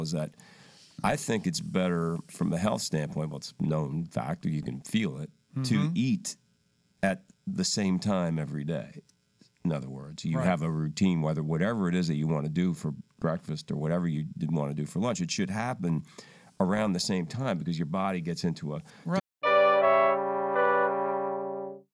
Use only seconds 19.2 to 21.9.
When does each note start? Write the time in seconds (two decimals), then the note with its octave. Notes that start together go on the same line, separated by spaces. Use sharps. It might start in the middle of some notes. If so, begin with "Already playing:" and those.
19.44 C#3 G3 B4 D5
19.80 C#5 E5
20.53 B4 D5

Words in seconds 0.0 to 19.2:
is that I think it's better from the health standpoint. Well, it's known fact, you can feel it, to eat at the same time every day. In other words, you Right. have a routine, whether whatever it is that you want to do for breakfast or whatever you want to do for lunch, it should happen around the same time because your body gets into a Right.